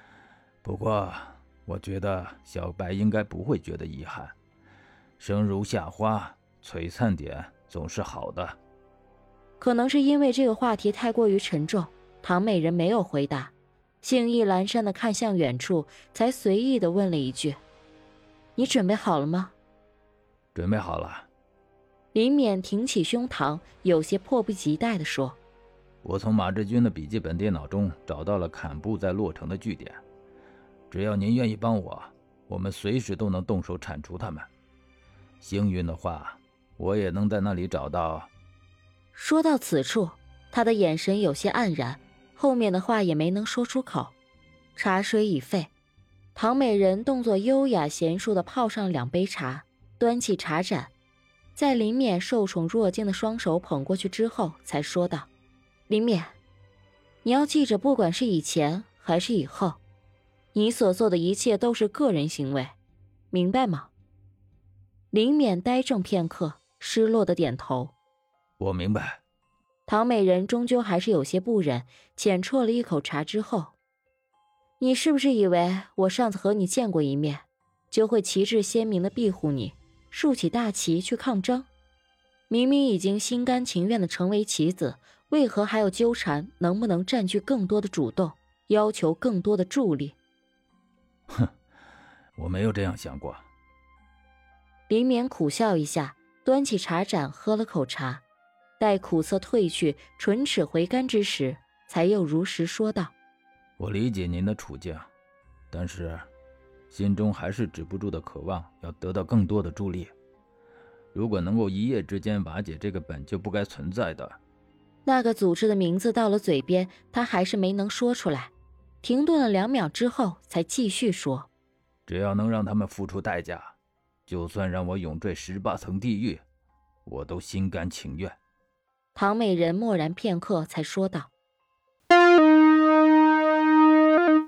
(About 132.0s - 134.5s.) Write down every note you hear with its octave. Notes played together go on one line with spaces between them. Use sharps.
F4
D#4
F4
D#4